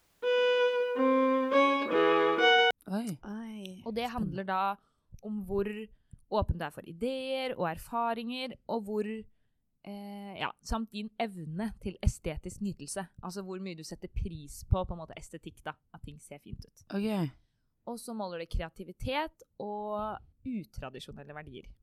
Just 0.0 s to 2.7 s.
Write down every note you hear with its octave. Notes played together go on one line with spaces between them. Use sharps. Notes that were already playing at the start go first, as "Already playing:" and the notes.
B4
C4
C#4 C#5
E3 G#4
A#4 F#5